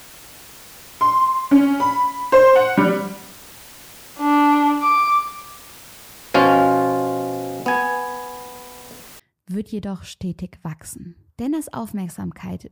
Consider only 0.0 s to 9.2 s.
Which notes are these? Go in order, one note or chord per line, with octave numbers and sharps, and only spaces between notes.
C6
C#4
B5
C5
F#5
G3
D4
D6
B2 F3 C#4 F4
B3 G#5